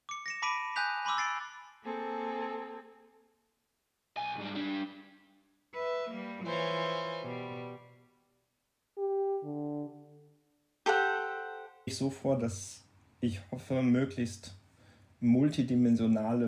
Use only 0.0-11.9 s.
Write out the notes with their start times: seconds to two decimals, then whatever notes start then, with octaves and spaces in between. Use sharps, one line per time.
0.09 D6 C#7
0.26 A#6 C#7 E7
0.42 A5 B5 D6 B6 D7 D#7
0.76 G#5 D#6 F#6 G6 B6 F7
1.05 G#5 B5 C6 D6 E6
1.17 C6 E6 A6 C7 D7
1.84 A#3 C4 G#4 A4
4.17 B1 G#5
4.37 G#2 G3
4.55 G3 D4
5.74 B4 E5
6.11 G3 A#3
6.43 E3 F4 C5 C#5 G#5
7.22 B2 G3
8.98 G4
9.44 D3
10.86 G4 A4 C5 F#5